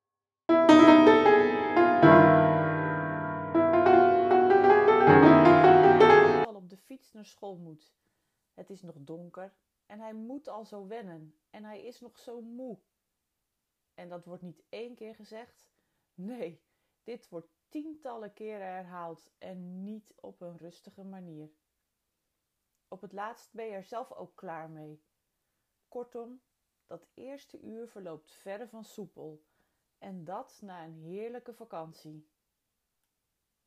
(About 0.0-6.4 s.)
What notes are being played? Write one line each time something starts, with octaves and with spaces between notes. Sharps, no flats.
E4
D#4
E4
D#4
A4
G#4
F4
G2 D#3 E4
F4
E4
E4
F4
F#4
F4
F#4
G4
G4
G#4
A4
G4
F#2 D#3 G#4
D#4
E4
F4
F#4
G4
A4
G#4